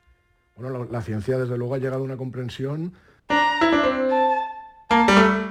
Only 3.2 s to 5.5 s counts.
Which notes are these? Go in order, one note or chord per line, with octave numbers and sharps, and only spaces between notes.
D4 A#5
E4
D4
C4
A5
A#3 A5
G3
A3